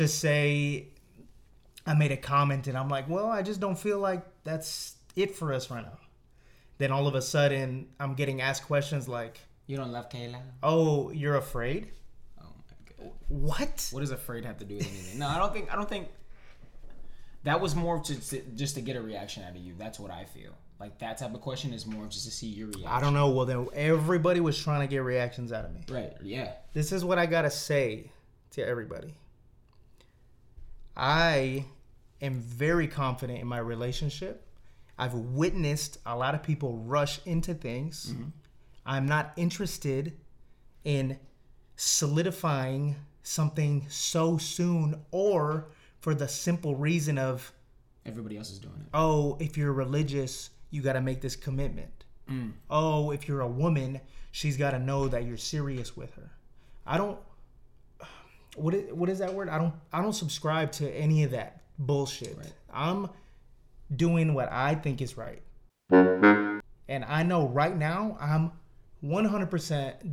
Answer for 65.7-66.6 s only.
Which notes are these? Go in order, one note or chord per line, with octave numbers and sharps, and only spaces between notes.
F#2
G#2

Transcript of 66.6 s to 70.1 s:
and I know right now I'm 100%